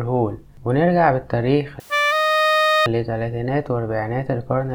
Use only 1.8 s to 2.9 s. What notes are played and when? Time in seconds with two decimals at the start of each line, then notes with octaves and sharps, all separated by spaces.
1.91 D5
2.12 D#5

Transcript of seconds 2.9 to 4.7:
لثلاثينات واربعينات القرن